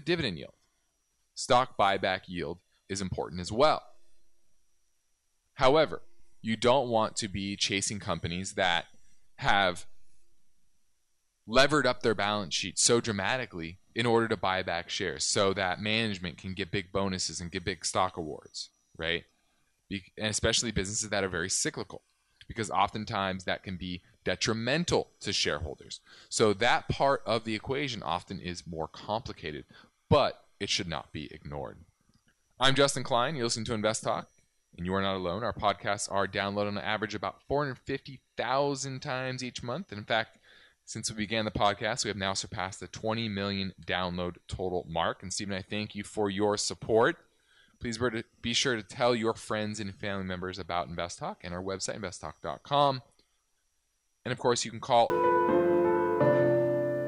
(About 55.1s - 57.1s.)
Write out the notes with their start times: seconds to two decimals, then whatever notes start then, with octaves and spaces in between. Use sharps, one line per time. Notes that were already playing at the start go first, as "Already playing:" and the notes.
Already playing: G2 F3 A4 B4
55.24 B4
55.48 G2 F3 C5
55.84 A4
56.20 C3 F3 D4